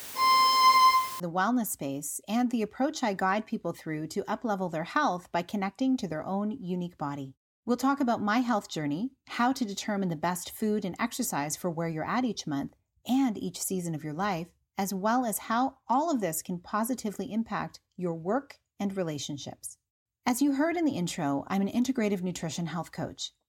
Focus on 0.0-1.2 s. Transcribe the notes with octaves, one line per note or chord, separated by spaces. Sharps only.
C6